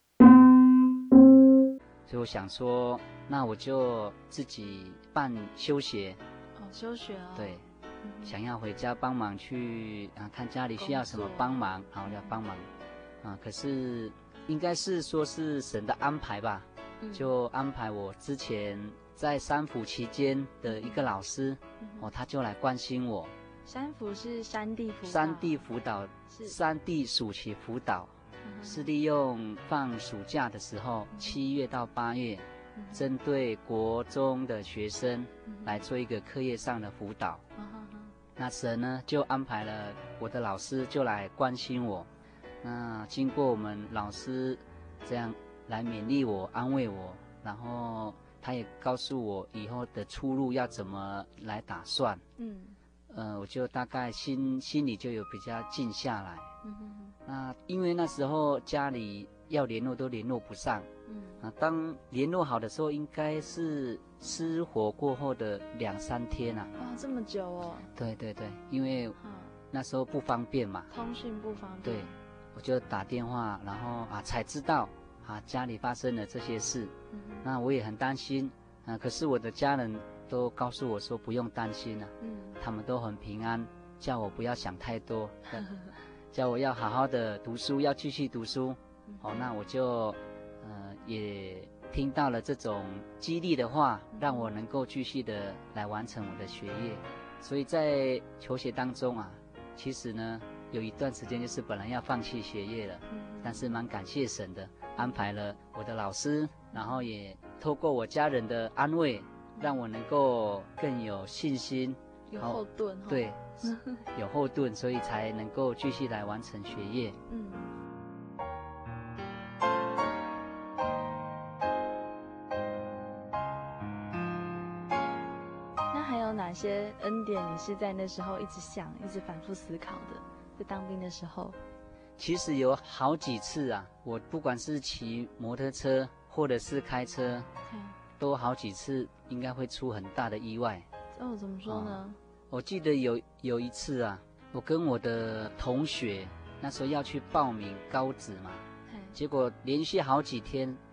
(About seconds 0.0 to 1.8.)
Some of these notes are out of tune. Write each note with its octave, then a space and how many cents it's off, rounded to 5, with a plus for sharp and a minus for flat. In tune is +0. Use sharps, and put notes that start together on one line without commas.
C4 -40
C4 +25